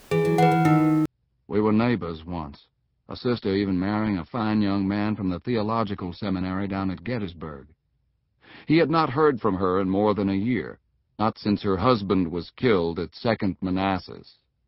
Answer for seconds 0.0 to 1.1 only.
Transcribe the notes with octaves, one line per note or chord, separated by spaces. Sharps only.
E3 G#4
F#3
E3 B4 F#5
D#3
D#3 D#4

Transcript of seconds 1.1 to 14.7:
We were neighbors once, a sister even marrying a fine young man from the theological seminary down at Gettysburg. He had not heard from her in more than a year, not since her husband was killed at Second Manassas,